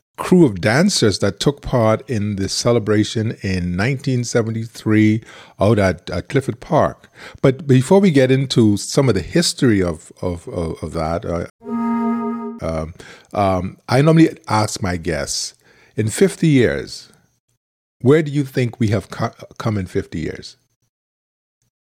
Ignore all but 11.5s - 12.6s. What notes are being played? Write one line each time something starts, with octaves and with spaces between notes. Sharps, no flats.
A#3 G#4